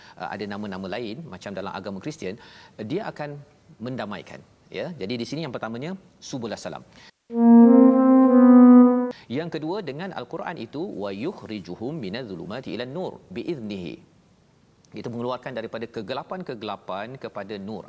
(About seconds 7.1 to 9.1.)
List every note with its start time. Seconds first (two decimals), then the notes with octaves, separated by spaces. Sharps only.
7.32 A#3
7.63 C4
7.93 C4
8.24 B3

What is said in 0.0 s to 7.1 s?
uh, ada nama-nama lain macam dalam agama Kristian uh, dia akan mendamaikan ya jadi di sini yang pertamanya subulas salam